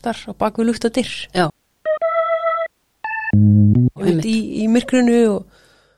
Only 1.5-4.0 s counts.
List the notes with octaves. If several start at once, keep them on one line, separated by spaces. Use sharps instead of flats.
D#5
E5
A5
G#2
B2